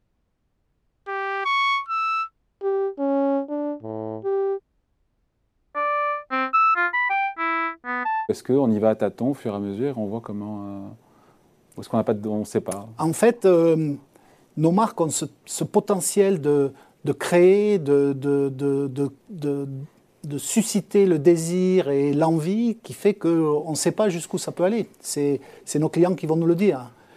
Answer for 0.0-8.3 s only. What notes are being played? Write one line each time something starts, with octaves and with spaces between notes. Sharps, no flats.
G4
C#6
E6
G4
C#4
D4
A2
G4
D5
C4
E6
F4
B5
G5
E4
B3
A5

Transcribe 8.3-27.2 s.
est-ce qu'on y va à tâtons au fur et à mesure et on voit comment, ou est-ce qu'on n'a pas, de, on ne sait pas En fait, nos marques ont ce, potentiel de, de créer, de, de de susciter le désir et l'envie qui fait qu'on ne sait pas jusqu'où ça peut aller. C'est nos clients qui vont nous le dire.